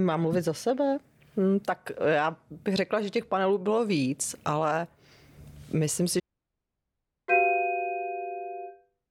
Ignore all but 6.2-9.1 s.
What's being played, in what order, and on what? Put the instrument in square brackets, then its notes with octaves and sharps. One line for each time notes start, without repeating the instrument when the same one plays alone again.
[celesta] F#4 G4 B4 F5 G6 D#7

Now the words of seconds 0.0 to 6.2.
mám mluvit za sebe, hm, tak já bych řekla, že těch panelů bylo víc, ale myslím si,